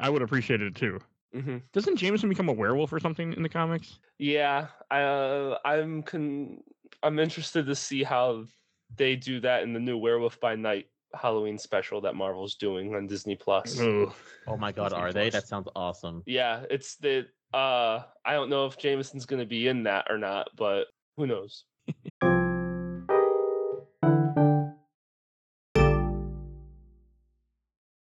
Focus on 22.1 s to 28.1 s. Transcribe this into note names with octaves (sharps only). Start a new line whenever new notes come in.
C2 F3 C4 D6 G#6
G4 G#4 A#4 B4 D#5
D3 E3 E4 F#5
D3 D4 G5
A#1 D3 G3 A4